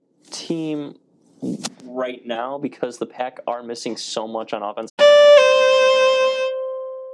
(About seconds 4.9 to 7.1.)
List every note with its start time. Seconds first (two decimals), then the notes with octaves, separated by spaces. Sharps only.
4.99 D5
5.37 C5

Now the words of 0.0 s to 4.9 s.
team right now because the Pack are missing so much on offense.